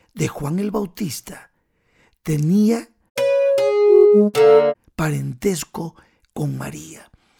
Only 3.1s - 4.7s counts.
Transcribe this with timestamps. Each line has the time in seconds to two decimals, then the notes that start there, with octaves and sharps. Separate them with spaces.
3.18 B4 C#5
3.58 G#4
3.88 F#4
4.13 G#3
4.35 D3 A#3 A4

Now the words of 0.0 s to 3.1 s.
de Juan el Bautista tenía